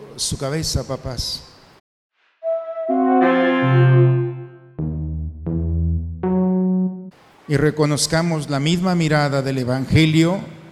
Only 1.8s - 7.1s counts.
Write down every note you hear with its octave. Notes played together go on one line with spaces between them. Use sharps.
E5
C4 F#4 F5
F3 C4 F4 C5 G#6 A6
C3
D#2
E2
F#3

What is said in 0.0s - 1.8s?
su cabeza, papás